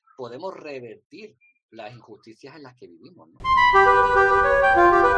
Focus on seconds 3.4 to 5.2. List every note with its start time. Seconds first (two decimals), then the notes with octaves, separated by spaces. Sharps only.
3.45 C6
3.57 B5
3.74 G4
3.86 B4
4.02 B4
4.15 G4
4.31 B4
4.44 C#5
4.63 G5
4.76 F4
4.92 G4
5.03 B4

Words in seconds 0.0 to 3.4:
podemos revertir las injusticias en las que vivimos.